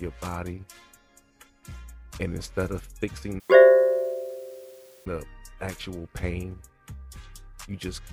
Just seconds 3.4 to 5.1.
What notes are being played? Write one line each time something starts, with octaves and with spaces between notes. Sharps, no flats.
F#4 G4 C5 D5 E5